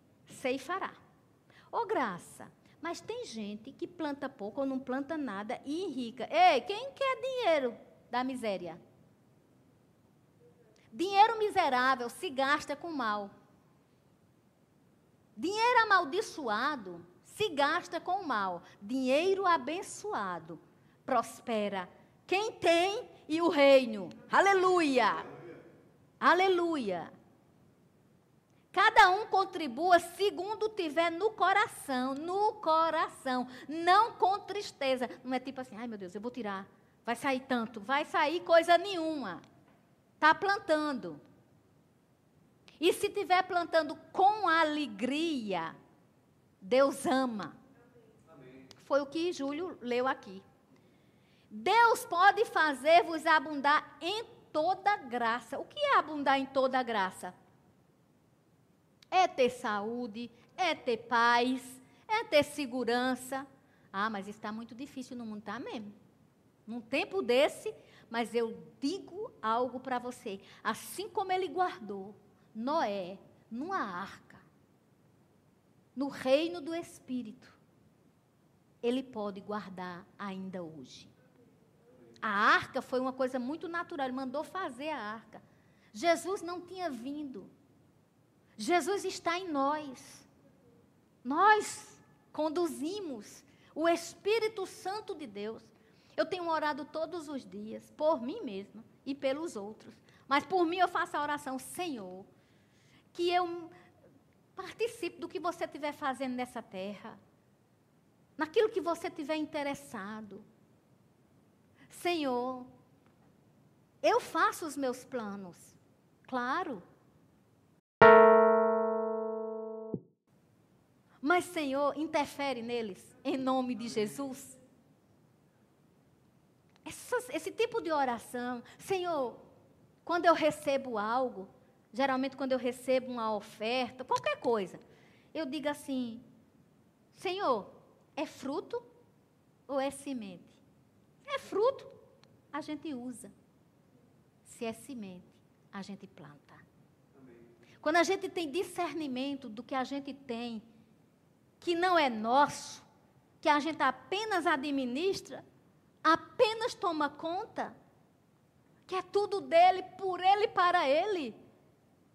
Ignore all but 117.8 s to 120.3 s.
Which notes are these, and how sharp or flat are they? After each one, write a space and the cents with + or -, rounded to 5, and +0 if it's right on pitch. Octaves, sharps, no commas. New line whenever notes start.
A3 +0 A#4 +0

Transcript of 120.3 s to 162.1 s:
Mas, Senhor, interfere neles, em nome de Jesus. esse tipo de oração, Senhor, quando eu recebo algo, geralmente quando eu recebo uma oferta, qualquer coisa, eu digo assim: Senhor, é fruto ou é semente? É fruto, a gente usa. Se é semente, a gente planta. Amém. Quando a gente tem discernimento do que a gente tem, que não é nosso, que a gente apenas administra, apenas toma conta, que é tudo dele, por ele e para ele.